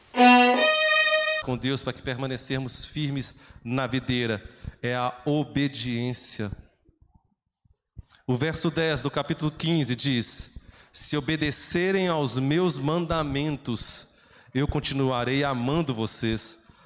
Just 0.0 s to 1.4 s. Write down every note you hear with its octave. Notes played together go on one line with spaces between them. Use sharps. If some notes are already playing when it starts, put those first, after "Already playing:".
B3
D#5